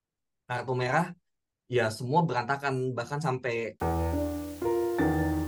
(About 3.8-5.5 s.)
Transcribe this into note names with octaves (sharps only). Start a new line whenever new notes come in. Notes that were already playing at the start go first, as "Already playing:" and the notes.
E2
D4
F4 A#4
E2 D#3 A6